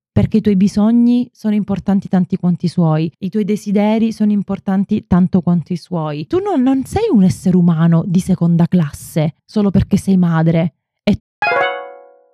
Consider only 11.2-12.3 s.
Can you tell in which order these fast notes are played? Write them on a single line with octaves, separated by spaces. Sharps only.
G#5 F5 B4 C#5 F#5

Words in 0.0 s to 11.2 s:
perché i tuoi bisogni sono importanti tanti quanti i suoi, i tuoi desideri sono importanti tanto quanto i suoi. Tu non, non sei un essere umano di seconda classe solo perché sei madre e